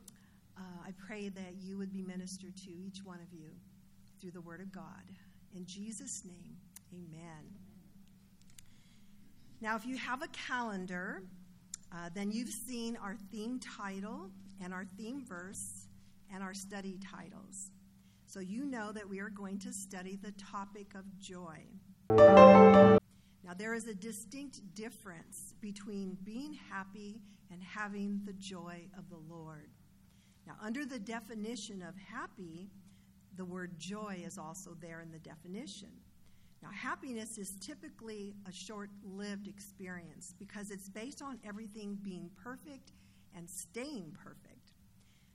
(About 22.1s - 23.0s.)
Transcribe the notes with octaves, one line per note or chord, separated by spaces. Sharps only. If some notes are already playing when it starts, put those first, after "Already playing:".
Already playing: A2
D5
G3
C5
G3 A4
D5
A2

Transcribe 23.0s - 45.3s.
Now, there is a distinct difference between being happy and having the joy of the Lord. Now, under the definition of happy, the word joy is also there in the definition. Now, happiness is typically a short lived experience because it's based on everything being perfect and staying perfect.